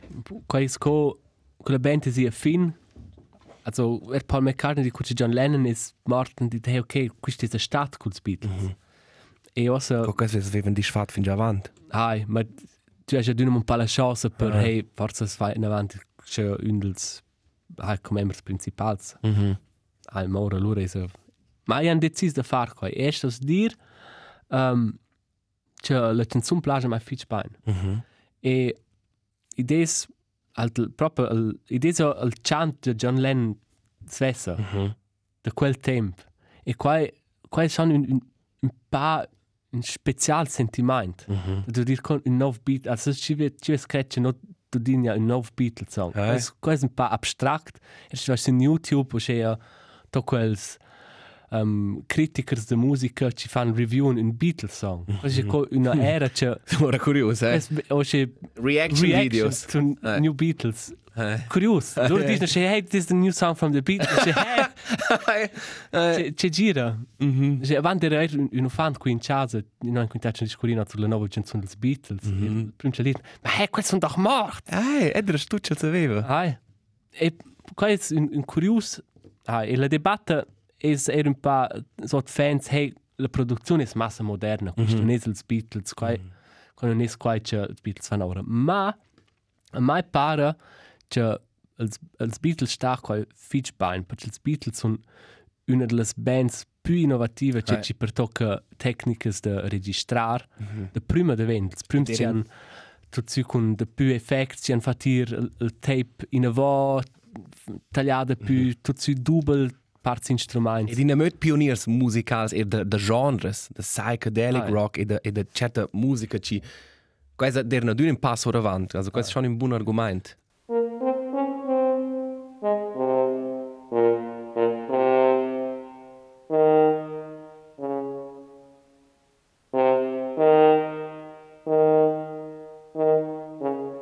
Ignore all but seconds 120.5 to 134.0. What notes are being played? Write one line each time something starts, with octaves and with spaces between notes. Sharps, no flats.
A#3
C4
C#4
C4
G#3
C3
A#2
A#2
C3
D#3
C#3
C3
D#3
D#3
D#3
C#3